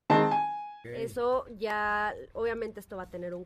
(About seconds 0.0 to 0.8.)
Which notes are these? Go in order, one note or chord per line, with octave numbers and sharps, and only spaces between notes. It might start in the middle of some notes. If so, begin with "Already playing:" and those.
D#3 G#3 C4 D#4 A5
G#5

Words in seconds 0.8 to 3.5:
Eso ya, obviamente esto va a tener un